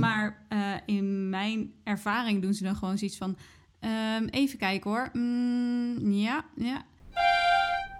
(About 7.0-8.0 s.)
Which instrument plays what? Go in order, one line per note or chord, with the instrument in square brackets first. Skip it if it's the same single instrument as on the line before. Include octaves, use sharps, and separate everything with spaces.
[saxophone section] F5 [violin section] G5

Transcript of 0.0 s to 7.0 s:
Maar uh, in mijn ervaring doen ze dan gewoon zoiets van: um, even kijken hoor. Mm, ja, ja.